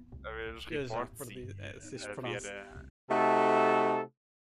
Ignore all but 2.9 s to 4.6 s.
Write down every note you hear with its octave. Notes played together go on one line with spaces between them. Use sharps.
C3 A3 D#4 F#4 A4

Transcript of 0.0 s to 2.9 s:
a ver os reportes e a ver